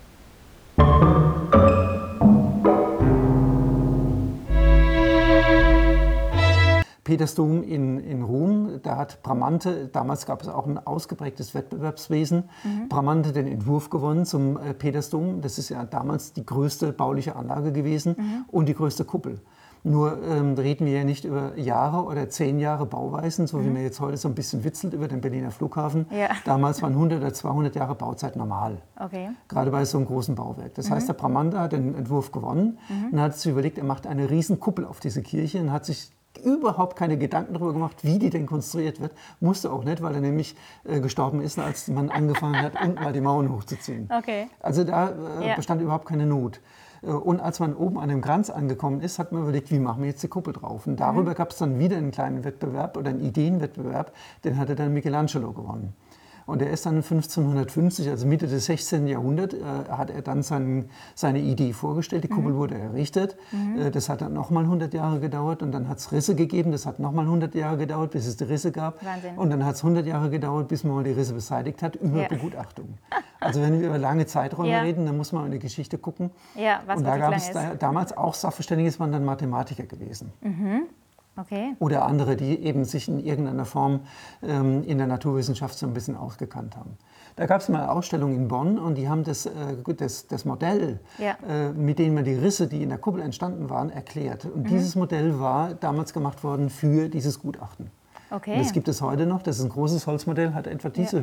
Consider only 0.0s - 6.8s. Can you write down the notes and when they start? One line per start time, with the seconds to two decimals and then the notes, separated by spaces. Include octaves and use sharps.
0.78 D#2 D3 D5 C6 C#6
1.01 D#3 E3 D#4 F#4 D6
1.52 F#2 G3 A3 A4 C#5 D6
1.68 D#7
2.21 G2 C#3 G#3
2.65 E4 G#4 A#4 D5 F#5
3.00 G1 C3
4.49 G#1 E4 C#5
4.97 D#1
5.59 G1
6.34 F#2 E4 E5